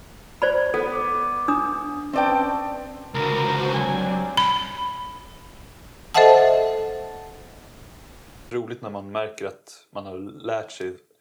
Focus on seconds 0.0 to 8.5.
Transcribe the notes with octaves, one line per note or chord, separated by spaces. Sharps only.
C5 D5 B5
B3 A4
D6
D4 D#6
C4 C#4 B4 D5 G5 A5
C#2 D3 F#4 A#4 C5
F#3 G3 C4 D4 G#5
B5
A4 C5 D#5 E5 F#5 A5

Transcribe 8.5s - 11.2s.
roligt när man märker att man har lärt sig.